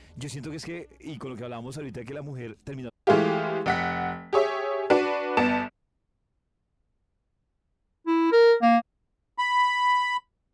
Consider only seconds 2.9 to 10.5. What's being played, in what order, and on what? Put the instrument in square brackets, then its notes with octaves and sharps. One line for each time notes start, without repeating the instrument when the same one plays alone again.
[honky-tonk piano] E3 G#3 A3 F4 G4
F1 F#5 B6
G4 G#4 C#5 E5
D4 F#4 B4
G1 B3 A5 D7 E7
[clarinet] E4
A#4
A#3
[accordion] B5